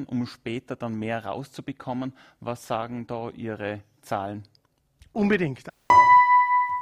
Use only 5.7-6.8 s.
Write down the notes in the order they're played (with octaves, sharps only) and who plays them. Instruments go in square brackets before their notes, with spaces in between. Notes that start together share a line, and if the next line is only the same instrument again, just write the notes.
[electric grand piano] B5